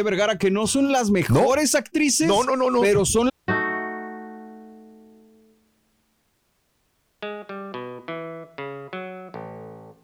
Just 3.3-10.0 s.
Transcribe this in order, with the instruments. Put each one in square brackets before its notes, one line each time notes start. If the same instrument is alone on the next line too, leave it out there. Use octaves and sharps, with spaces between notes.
[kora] A3 D#4 F#4
[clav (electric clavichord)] G#3
G3
B2
E3
C#3
F#3
A1